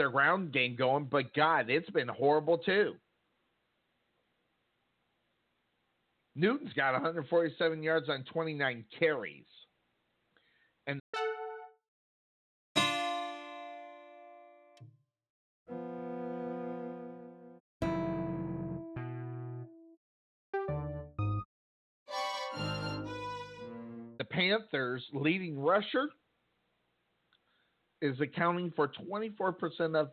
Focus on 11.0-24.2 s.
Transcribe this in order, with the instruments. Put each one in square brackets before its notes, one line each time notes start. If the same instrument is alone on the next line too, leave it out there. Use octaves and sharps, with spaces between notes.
[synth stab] A4 F#5
[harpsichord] D4 F4
[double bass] F3 B3
[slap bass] F1 D#3 F#3 [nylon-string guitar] E4
[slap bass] B2
[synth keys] G4
D#2 D3 D5
[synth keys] G1 D#6 [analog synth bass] G#2
[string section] C5 D5 G5 B5 C#6
G#1 D#3 C4 D4 F6
B4
A#2